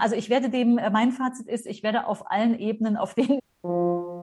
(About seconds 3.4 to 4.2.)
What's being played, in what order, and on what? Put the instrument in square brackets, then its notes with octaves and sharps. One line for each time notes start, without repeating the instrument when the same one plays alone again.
[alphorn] F3